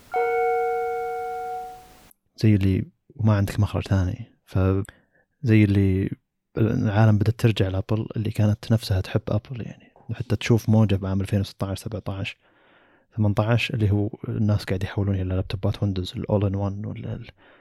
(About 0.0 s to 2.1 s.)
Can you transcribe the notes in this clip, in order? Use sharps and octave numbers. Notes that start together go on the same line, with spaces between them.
A#4 F#5 F6